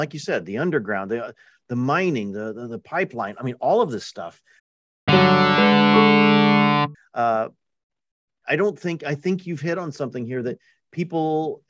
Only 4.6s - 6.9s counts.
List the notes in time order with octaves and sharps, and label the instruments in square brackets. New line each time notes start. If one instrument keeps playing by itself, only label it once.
[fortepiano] G2 F#3 [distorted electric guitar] D3
[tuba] G#3 [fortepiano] B4
[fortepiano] A4 C#6